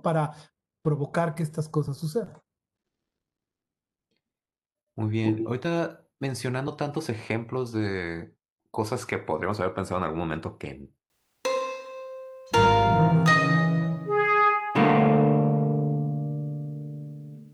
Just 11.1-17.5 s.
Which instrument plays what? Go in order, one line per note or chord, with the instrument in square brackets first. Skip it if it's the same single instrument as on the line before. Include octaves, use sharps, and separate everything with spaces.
[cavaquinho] C5
[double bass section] G#1 G#2 G3 [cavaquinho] F4 A#4 F5
[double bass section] C3 D#3 E3
[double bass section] C#3 E3 [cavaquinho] D#5 D#6
[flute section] G#4
[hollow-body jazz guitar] B2 D3 G3 A3 A#3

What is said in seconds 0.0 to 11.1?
Para provocar que estas cosas sucedan. Muy bien. Ahorita mencionando tantos ejemplos de cosas que podríamos haber pensado en algún momento que